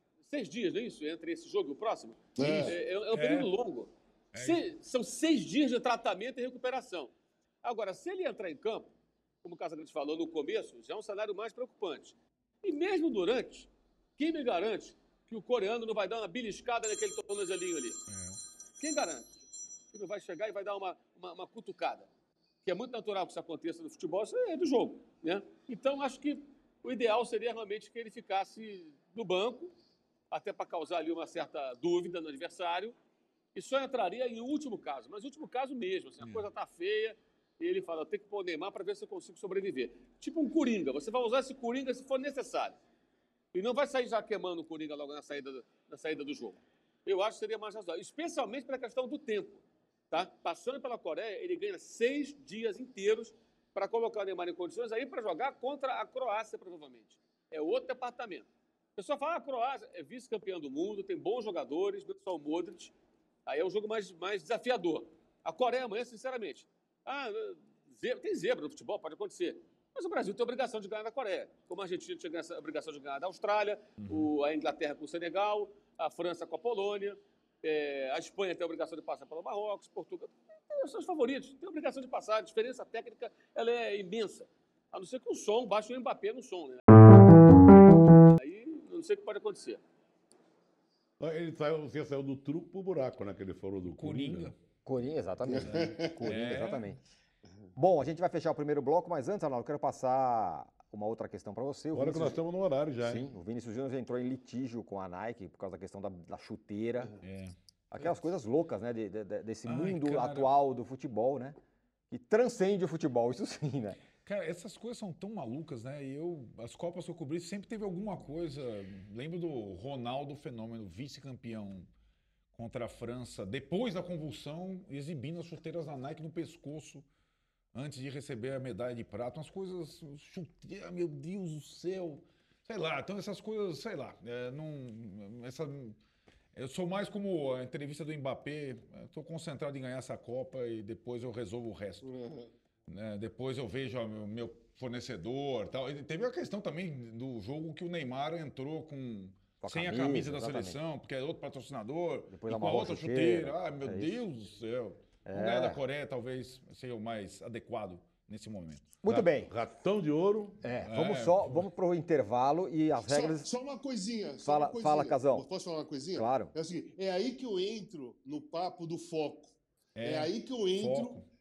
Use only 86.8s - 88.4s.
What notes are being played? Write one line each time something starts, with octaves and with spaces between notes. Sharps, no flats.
A2
G3
E3
F#2
G3
E3
E3